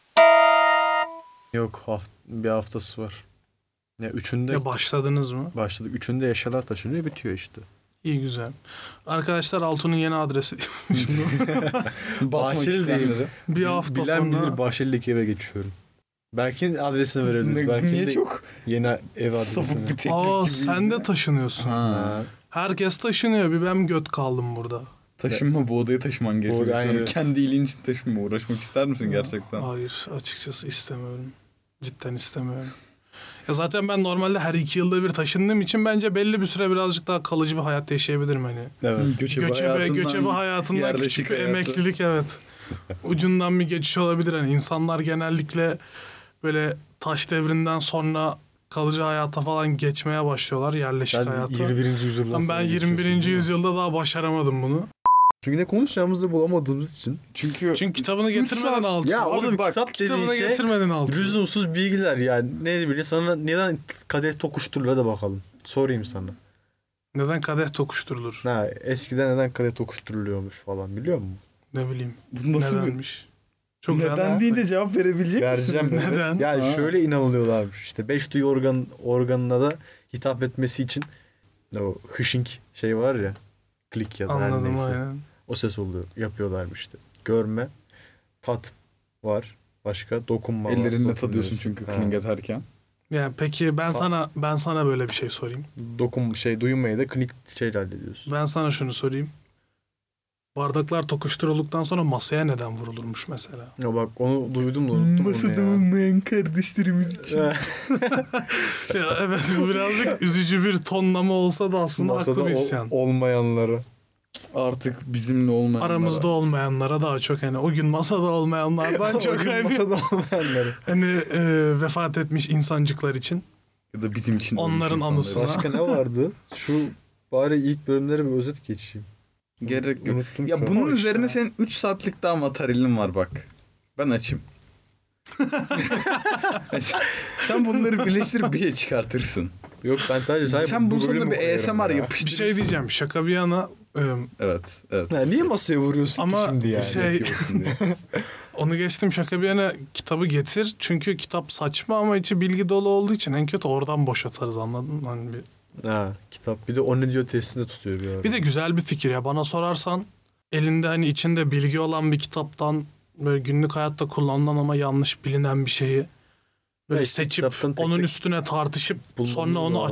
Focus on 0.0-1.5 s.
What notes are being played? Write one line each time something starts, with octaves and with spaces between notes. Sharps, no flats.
E4 D#5 F5 A#5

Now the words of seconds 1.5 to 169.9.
Yok haft bir haftası var. Ya üçünde Ya başladınız mı? başladık. Üçünde eşyalar taşınıyor bitiyor işte. İyi güzel. Arkadaşlar Altun'un yeni adresi. Bahçeli'deyim. isteyenleri. bir hafta Bilen sonra bilir Bahçeli'deki eve geçiyorum. Berk'in adresini verebiliriz. Berk'in Niye de çok yeni ev adresini. Aa sen de taşınıyorsun. Ha. Herkes taşınıyor. Bir ben göt kaldım burada. Taşınma bu odaya taşıman gerekiyor. odaya, evet. Kendi iyiliğin için taşınma. Uğraşmak ister misin gerçekten? Hayır açıkçası istemiyorum. Cidden istemiyorum. Ya zaten ben normalde her iki yılda bir taşındığım için bence belli bir süre birazcık daha kalıcı bir hayat yaşayabilirim hani. Evet. Göçebe, Göçebe, hayatından, göçebe hayatından küçük bir hayatı. emeklilik evet. Ucundan bir geçiş olabilir. Hani insanlar genellikle böyle taş devrinden sonra kalıcı hayata falan geçmeye başlıyorlar yerleşik Sen hayata. 21. yüzyıldan Ama sonra ben geçiyorsun, 21. değil mi? yüzyılda daha başaramadım bunu. Çünkü ne konuşacağımızı bulamadığımız için. Çünkü Çünkü kitabını getirmeden altı. Ya Abi oğlum bak, kitap dediğin kitabını şey getirmeden altı. Lüzumsuz bilgiler yani. Ne bileyim sana neden kadeh tokuşturulur da bakalım. Sorayım sana. Neden kadeh tokuşturulur? Ha, eskiden neden kadeh tokuşturuluyormuş falan biliyor musun? Ne bileyim. bu nasıl bir... Nedenmiş. Çok Neden deyince cevap verebilecek Vereceğim. misiniz? Neden? Ya Ha. şöyle inanılıyorlarmış işte. Beş duyu organ, organına da hitap etmesi için o hışink şey var ya. Klik ya da her Anladım neyse. aynen. O ses oluyor. Yapıyorlarmış işte. Görme, tat var. Başka dokunma var. Ellerinle tadıyorsun çünkü Ha. kling atarken. Yani peki ben sana ben sana böyle bir şey sorayım. Dokun şey duymayı da klik şeyle hallediyorsun. Ben sana şunu sorayım. Bardaklar tokuşturulduktan sonra masaya neden vurulurmuş mesela? Ya bak onu duydum da unuttum onu ya. olmayan kardeşlerimiz için. ya evet bu birazcık üzücü bir tonlama olsa da aslında Masada haklı bir ol- isyan. olmayanlara. Artık bizimle olmayan. Aramızda olmayanlara daha çok hani o gün masada olmayanlardan çok O gün hani, masada olmayanlara. hani e, vefat etmiş insancıklar için Ya da bizim için. Onların anısına. Başka ne vardı? Şu bari ilk bölümlere bir özet geçeyim. Gerek yok. Unuttum Ya şu an. bunun O işte. üzerine senin 3 saatlik daha materyalin var bak. Ben açım. Sen bunları birleştirip bir şey çıkartırsın. Yok ben sadece sadece Sen bunun bu sonunda bir ASMR ya. yapıştırırsın. bir şey diyeceğim şaka bir yana Evet, evet. Ya niye masaya vuruyorsun Ama ki şimdi yani? şey- onu geçtim şaka bir yana kitabı getir. Çünkü kitap saçma ama içi bilgi dolu olduğu için en kötü oradan boşatarız anladın mı? Hani bir, ha, kitap bir de o ne diyor testinde tutuyor bir ara. bir de güzel bir fikir ya bana sorarsan elinde hani içinde bilgi olan bir kitaptan böyle günlük hayatta kullanılan ama yanlış bilinen bir şeyi böyle Evet, seçip tek onun tek üstüne tartışıp bulmamız sonra onu lazım.